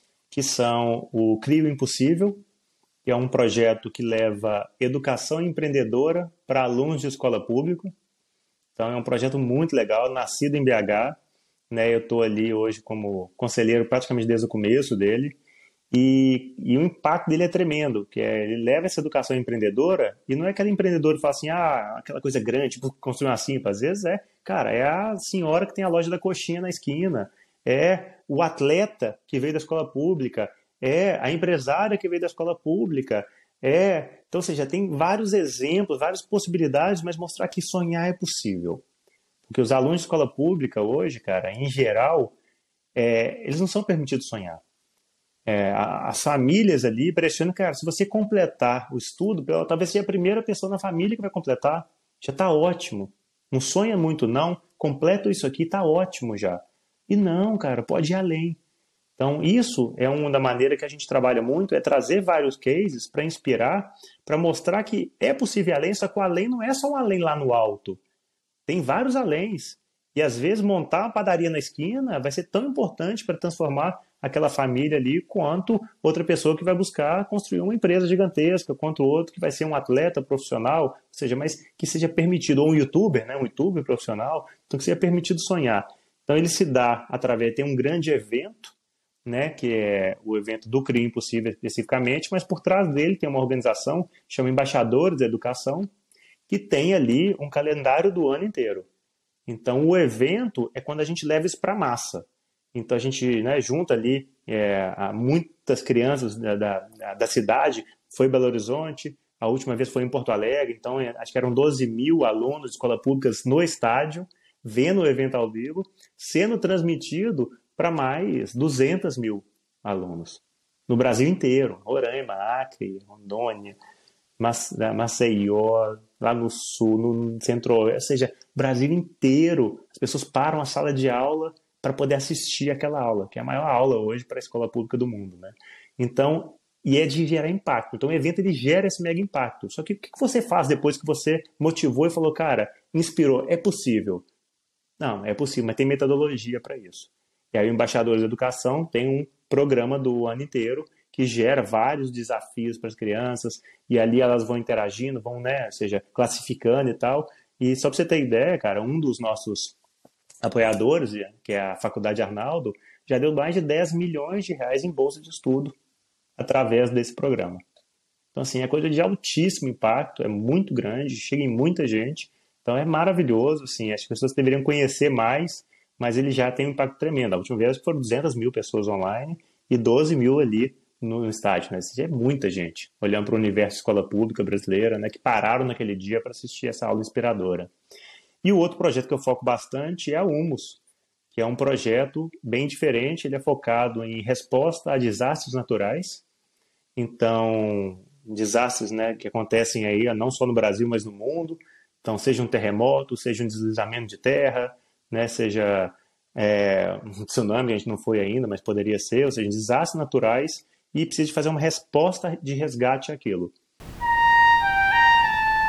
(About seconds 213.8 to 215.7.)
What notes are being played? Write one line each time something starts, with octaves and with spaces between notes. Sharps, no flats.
A#5
G5
A#5
A5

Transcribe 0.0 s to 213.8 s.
que são o Crio Impossível, que é um projeto que leva educação empreendedora para alunos de escola pública. Então é um projeto muito legal, nascido em BH. Né, eu estou ali hoje como conselheiro praticamente desde o começo dele. E, e, o impacto dele é tremendo, que é, ele leva essa educação empreendedora e não é aquele empreendedor que fala assim, ah, aquela coisa grande, tipo, construir uma simples. Às vezes é, cara, é a senhora que tem a loja da coxinha na esquina, é o atleta que veio da escola pública, é a empresária que veio da escola pública, é. Então, ou seja, tem vários exemplos, várias possibilidades, mas mostrar que sonhar é possível. Porque os alunos de escola pública hoje, cara, em geral, é, eles não são permitidos sonhar. É, as famílias ali pressionam, cara, se você completar o estudo, talvez seja a primeira pessoa na família que vai completar, já está ótimo. Não sonha muito, não. Completa isso aqui, está ótimo já. E não, cara, pode ir além. Então, isso é uma da maneira que a gente trabalha muito, é trazer vários cases para inspirar, para mostrar que é possível além, só que o além não é só um além lá no alto. Tem vários aléns. E às vezes montar uma padaria na esquina vai ser tão importante para transformar aquela família ali quanto outra pessoa que vai buscar construir uma empresa gigantesca, quanto outro que vai ser um atleta profissional, ou seja, mas que seja permitido, ou um youtuber, né, um youtuber profissional, então que seja permitido sonhar. Então ele se dá através, tem um grande evento, né, que é o evento do CRI Impossível especificamente, mas por trás dele tem uma organização chama Embaixadores da Educação, que tem ali um calendário do ano inteiro. Então o evento é quando a gente leva isso para a massa. Então a gente né, junta ali é, muitas crianças da, da, da, cidade, foi Belo Horizonte, a última vez foi em Porto Alegre, então é, acho que eram 12 mil alunos de escolas públicas no estádio, vendo o evento ao vivo, sendo transmitido para mais 200 mil alunos no Brasil inteiro, Roraima, Acre, Rondônia, né, Maceió, lá no sul, no centro, ou seja, Brasil inteiro. As pessoas param a sala de aula para poder assistir aquela aula, que é a maior aula hoje para a escola pública do mundo, né? Então, e é de gerar impacto. Então, o evento ele gera esse mega impacto. Só que o que você faz depois que você motivou e falou, cara, inspirou, é possível? Não, é possível, mas tem metodologia para isso. E aí o Embaixadores da Educação tem um programa do ano inteiro que gera vários desafios para as crianças, e ali elas vão interagindo, vão, né, seja, classificando e tal. E só para você ter ideia, cara, um dos nossos apoiadores, que é a Faculdade Arnaldo, já deu mais de 10 milhões de reais em bolsa de estudo através desse programa. Então, assim, é coisa de altíssimo impacto, é muito grande, chega em muita gente, então é maravilhoso, assim, as pessoas deveriam conhecer mais mas ele já tem um impacto tremendo. A última vez foram 200 mil pessoas online e 12 mil ali no estádio, né? Isso é muita gente olhando para o universo escola pública brasileira, né? Que pararam naquele dia para assistir essa aula inspiradora. E o outro projeto que eu foco bastante é a Humus, que é um projeto bem diferente. Ele é focado em resposta a desastres naturais. Então, desastres, né? Que acontecem aí não só no Brasil, mas no mundo. Então, seja um terremoto, seja um deslizamento de terra, né, seja é, um tsunami, a gente não foi ainda, mas poderia ser, ou seja, desastres naturais, e precisa fazer uma resposta de resgate àquilo.